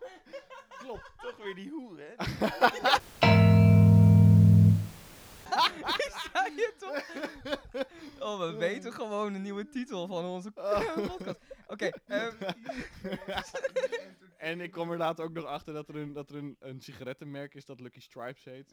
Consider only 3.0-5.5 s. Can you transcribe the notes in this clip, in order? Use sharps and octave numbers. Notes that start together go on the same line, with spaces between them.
E2 G#2 A#4 E5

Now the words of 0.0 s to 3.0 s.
Klopt, toch weer die hoer, hè?